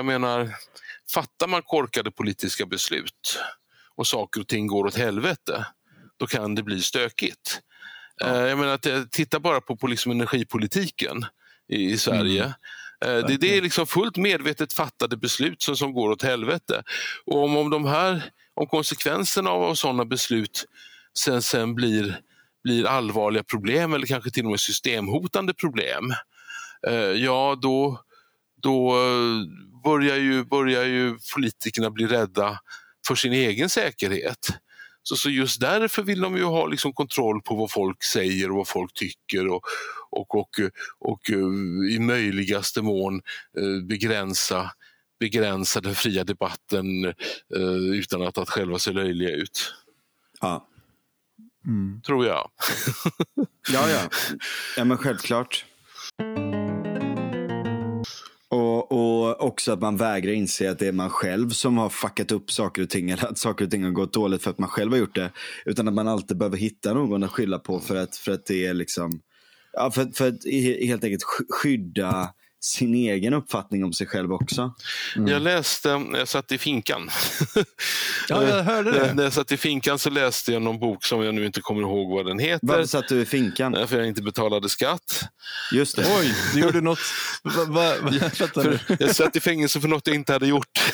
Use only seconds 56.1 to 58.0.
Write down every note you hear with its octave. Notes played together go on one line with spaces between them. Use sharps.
A3
G#2 D4
G#3
E3
G#3
C4
A#2 C#4
F3 C4
F3 B3
A#2 A#3
A2 A#3
A2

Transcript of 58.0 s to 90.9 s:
Och, och också att man vägrar inse att det är man själv som har fuckat upp saker och ting. Eller att saker och ting har gått dåligt för att man själv har gjort det. Utan att man alltid behöver hitta någon att skylla på för att, för att det är liksom... Ja, för, för att helt enkelt skydda sin egen uppfattning om sig själv också. Mm. Jag läste, jag satt i finkan. ja, jag hörde det. När jag satt i finkan så läste jag någon bok som jag nu inte kommer ihåg vad den heter. Varför satt du i finkan? För jag inte betalade skatt. Just det. Oj, du gjorde något... Va, va, va, för, jag satt i fängelse för något jag inte hade gjort.